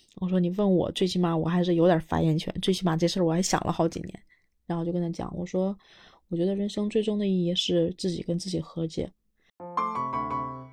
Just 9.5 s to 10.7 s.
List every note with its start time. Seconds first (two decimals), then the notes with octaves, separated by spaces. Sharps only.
9.60 F3
9.77 A3 C6 D6
9.95 C3 B5 C#6
10.13 D2 B5 C#6
10.31 C3 B5 C#6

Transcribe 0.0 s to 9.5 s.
我说你问我，最起码我还是有点发言权。最起码这事儿我还想了好几年。”然后就跟他讲，我说：“我觉得人生最终的意义是自己跟自己和解。